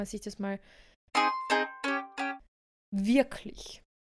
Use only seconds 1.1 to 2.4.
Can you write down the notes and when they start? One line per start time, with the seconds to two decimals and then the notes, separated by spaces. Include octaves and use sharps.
1.15 C4 D#4 G#4 C6
1.50 C4 D#4 G#4
1.84 C#4 G4
2.18 C#4 G4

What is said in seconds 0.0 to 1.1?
man sich das mal